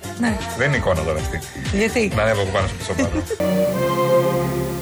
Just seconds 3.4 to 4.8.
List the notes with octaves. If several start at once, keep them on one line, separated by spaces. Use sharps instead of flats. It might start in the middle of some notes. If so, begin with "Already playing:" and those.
Already playing: F#2 D#3 F#3 D5
C#2 C3 F3 C5